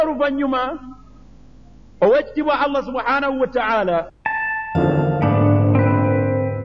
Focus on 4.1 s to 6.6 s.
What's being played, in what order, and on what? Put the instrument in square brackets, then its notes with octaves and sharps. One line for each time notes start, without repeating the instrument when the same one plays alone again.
[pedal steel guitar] A5
[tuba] G#1 [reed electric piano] E2 D3 F3 [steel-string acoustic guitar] F5
[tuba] A#1 [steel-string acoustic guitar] G#2 [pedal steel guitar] A3 B3 D4
[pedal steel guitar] C4 B4